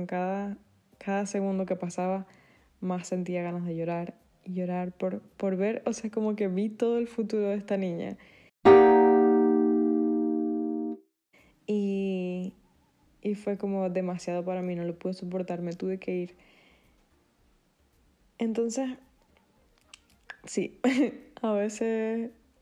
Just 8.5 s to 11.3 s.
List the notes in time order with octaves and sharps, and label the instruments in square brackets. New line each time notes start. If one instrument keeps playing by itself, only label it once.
[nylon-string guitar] A#3 D#4 G4 D5 F#5 G5